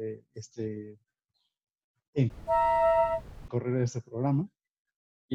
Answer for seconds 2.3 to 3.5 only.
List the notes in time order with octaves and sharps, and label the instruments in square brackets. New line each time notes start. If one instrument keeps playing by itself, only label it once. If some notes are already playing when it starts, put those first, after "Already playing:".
[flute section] E5 A#5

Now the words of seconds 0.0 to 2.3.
eh, este en